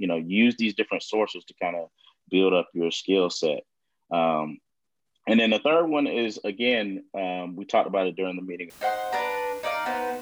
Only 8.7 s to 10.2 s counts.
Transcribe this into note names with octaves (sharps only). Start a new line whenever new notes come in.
D#4 C5 F#5 C6
D4 B4 A#5
D#4 D5 E5 F5
B3 D#4 B4 C5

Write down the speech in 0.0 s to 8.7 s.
You know, use these different sources to kind of build up your skill set. Um, and then the third one is again, um, we talked about it during the meeting